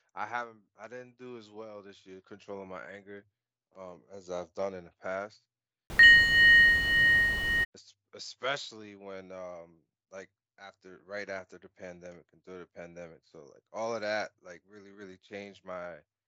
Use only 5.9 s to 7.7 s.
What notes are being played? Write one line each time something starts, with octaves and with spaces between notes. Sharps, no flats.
A#6 F#7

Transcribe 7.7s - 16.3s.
especially when, um, like after, right after the pandemic and through the pandemic. So like all of that, like really, really changed my,